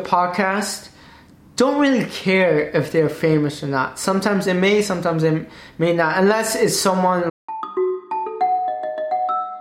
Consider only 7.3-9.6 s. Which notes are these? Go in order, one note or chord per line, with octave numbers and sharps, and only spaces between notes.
A5
D#6
F#4
A5
A4
F#5
D#5
D#5
D#5
F#5
E6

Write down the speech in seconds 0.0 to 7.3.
podcast don't really care if they're famous or not. Sometimes they may, sometimes they may not, unless it's someone